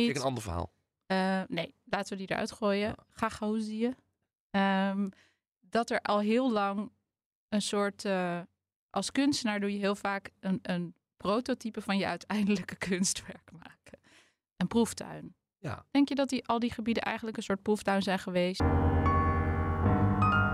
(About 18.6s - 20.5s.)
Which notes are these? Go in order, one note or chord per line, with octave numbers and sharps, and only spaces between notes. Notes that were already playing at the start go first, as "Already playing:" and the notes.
Already playing: F1 D#2 C#3
C#6
G#1 G2 D3
D#6
F6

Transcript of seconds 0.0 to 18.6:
vind ik een ander verhaal. Eh, nee, laten we die eruit gooien. Gagauzië. Ehm, dat er al heel lang een soort... eh, als kunstenaar doe je heel vaak een, een prototype van je uiteindelijke kunstwerk maken. Een proeftuin. Ja. Denk je dat die, al die gebieden eigenlijk een soort proeftuin zijn geweest?